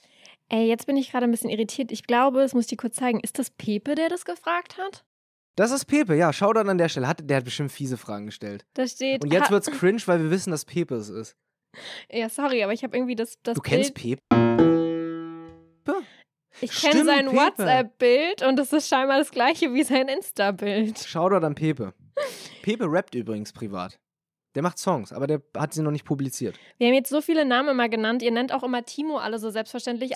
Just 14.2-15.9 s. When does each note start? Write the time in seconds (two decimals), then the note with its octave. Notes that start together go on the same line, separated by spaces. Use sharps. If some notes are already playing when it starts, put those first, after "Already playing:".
14.31 A#2
14.59 E3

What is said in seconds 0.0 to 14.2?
Ey, jetzt bin ich gerade ein bisschen irritiert. Ich glaube, es muss ich dir kurz zeigen. Ist das Pepe, der das gefragt hat? Das ist Pepe, ja. Schau dann an der Stelle. Hat, der hat bestimmt fiese Fragen gestellt. Da steht. Und jetzt wird's cringe, weil wir wissen, dass Pepe es ist. Ja, sorry, aber ich habe irgendwie das, das Du kennst Bild.